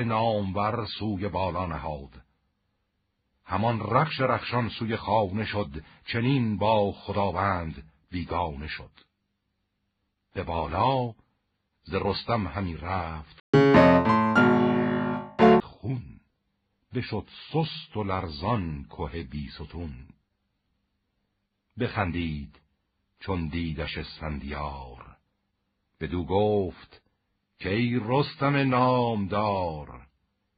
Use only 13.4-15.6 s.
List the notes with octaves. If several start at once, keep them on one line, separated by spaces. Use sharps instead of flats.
C#3
F2 C3 C#5 D#5
A2 C6
G#1 B2 F6
D2 F#3 A3 F5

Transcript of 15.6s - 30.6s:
خون. بشد سست و لرزان که بیستون بخندید چون دیدش اسفندیار بدو گفت که ای رستم نامدار